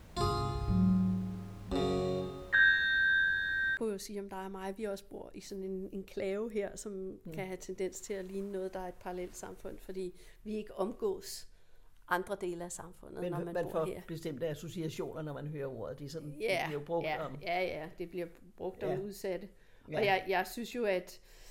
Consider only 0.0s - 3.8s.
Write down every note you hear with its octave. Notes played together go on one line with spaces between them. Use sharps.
G1 C2 F4 G#4
G#2 F#3
F#2 C#3 C#4
G6 G#6 A#6